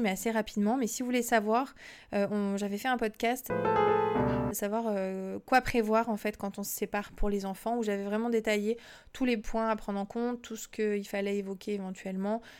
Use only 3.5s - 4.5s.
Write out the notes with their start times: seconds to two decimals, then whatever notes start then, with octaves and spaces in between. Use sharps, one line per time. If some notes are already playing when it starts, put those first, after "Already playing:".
Already playing: A2 F3 G#3 B4 C5
3.65 A4
3.76 G#4
3.88 A4
4.15 C#2 B2 G3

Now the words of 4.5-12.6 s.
à savoir euh, quoi prévoir en fait quand on se sépare pour les enfants où j'avais vraiment détaillé tous les points à prendre en compte, tout ce qu'il fallait évoquer éventuellement